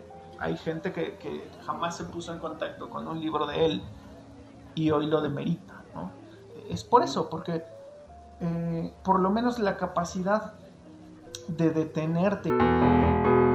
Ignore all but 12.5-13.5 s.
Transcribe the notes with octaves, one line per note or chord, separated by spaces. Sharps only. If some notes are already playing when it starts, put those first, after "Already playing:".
Already playing: B2 A4
E2
E1
E1
B2 G#4